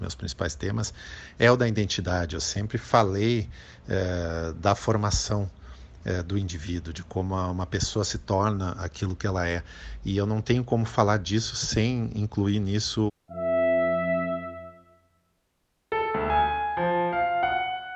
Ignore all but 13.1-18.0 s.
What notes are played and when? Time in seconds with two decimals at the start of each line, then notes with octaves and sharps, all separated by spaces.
13.31 F2 E5
15.92 A4
16.14 D2
16.30 G#5
16.77 F3
17.12 F5
17.43 F#5